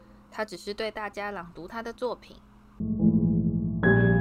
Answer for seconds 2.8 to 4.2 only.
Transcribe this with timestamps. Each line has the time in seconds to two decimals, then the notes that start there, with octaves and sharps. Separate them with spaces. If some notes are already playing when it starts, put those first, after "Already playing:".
Already playing: A#1 G#2 E3 A3
2.99 A#1 G#2 E3 A3
3.83 A#1 A#2 G3 G#6